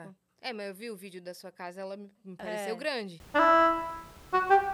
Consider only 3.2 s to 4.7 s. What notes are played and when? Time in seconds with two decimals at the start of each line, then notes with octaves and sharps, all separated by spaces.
3.35 D4
3.39 E4
4.33 F#4
4.50 G4